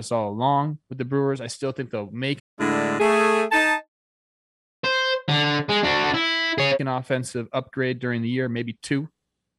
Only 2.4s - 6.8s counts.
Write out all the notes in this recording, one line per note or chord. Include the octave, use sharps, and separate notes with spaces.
A2 D3 G#3 D4 E4
A3 G#4
D#4 A5
C5
D3
G#3
D4 F#4
E4
G#4 C#5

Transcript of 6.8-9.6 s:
an offensive upgrade during the year, maybe two.